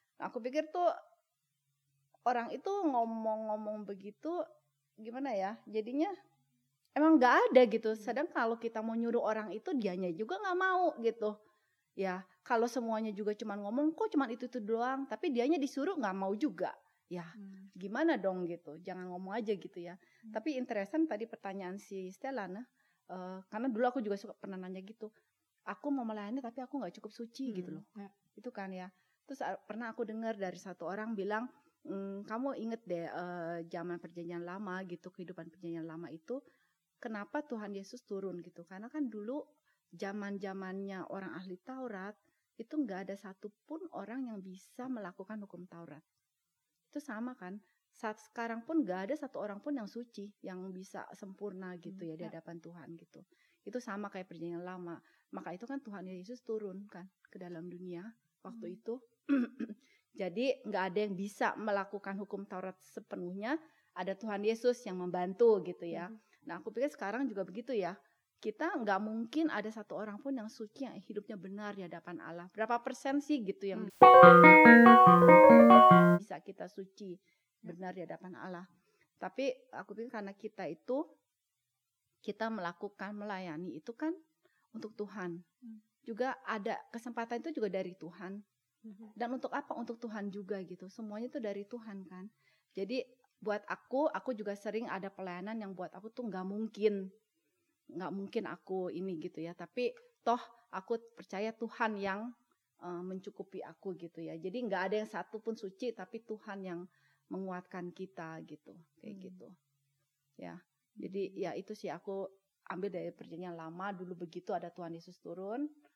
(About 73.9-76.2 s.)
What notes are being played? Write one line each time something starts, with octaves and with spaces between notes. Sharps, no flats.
F#4 B4
C5
F3 B4
D#4
A#3
F#4
F3
B4
D#4 C5
C#5
A#3
D5
F#4 D#5
F3